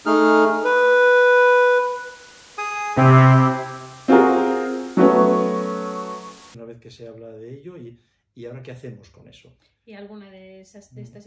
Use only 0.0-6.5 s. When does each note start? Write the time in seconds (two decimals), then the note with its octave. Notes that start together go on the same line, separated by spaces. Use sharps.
0.06 A3 D#4 G#4 F6
0.64 B4
2.58 G#4 D#6
2.97 C3 C4 E4 G4
4.08 C4 F4 F#4 G#4 A#4
4.97 F#3 A3 B3 C#4